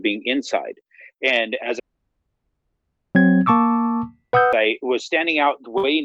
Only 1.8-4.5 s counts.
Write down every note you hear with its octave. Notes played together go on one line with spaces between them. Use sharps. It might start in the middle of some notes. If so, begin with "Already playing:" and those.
F#3 C4 G#6
A#3 A5 C#6 D6 E6
B4 F#5 D#6 E6 G6